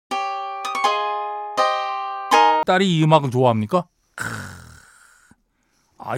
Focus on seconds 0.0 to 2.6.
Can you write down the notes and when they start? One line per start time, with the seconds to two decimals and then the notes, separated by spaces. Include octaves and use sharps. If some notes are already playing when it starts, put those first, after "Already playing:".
0.11 G4 C#5
0.65 D#6
0.75 C#6
0.84 F4 G#4 D#5 G#5 C6
1.57 G4 C5 D#5
2.31 D#4 A#4 D#5 G#5 C6